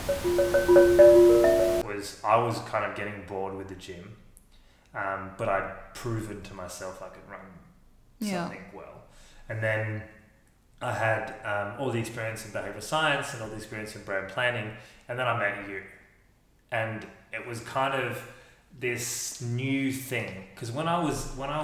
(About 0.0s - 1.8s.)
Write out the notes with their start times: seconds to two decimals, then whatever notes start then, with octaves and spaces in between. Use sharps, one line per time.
0.09 C#5
0.24 F4
0.38 C#5
0.54 C#5
0.68 F4
0.76 C#5
0.84 F4
0.99 F4 D5
1.14 F4
1.29 A#4
1.44 C#4 E5
1.59 C#5